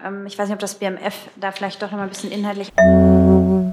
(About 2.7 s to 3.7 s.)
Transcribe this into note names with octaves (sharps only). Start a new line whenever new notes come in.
F2 F#3 E5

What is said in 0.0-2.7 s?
Ähm, ich weiß nicht, ob das BMF da vielleicht doch noch mal ein bisschen inhaltlich